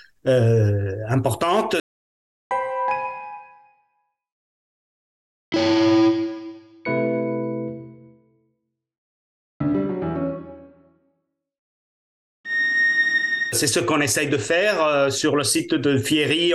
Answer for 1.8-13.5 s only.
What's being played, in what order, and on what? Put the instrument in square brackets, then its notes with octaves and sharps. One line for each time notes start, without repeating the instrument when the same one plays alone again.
[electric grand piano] C5 G5 [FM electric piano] B5
[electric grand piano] G#5 D#7
[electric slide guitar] E4 C#5
[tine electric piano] C3 A3 E4 B4 C#7
[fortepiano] D2
G3
F#3
E2
C#4
[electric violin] A#6